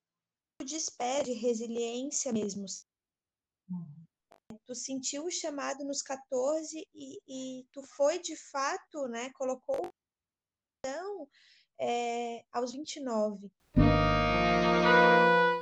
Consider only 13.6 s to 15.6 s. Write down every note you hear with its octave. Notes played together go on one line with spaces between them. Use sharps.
G#1 A#3 B3 D4 D#4
F3
B4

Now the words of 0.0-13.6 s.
de espera, de resiliência mesmo. Uhum. Tu sentiu o chamado nos 14 e, e tu foi de fato, né? Colocou então, é, aos 29.